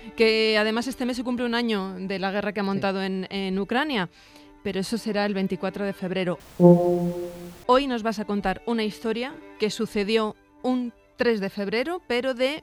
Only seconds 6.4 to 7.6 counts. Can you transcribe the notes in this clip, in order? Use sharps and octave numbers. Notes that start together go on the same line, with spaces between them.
F3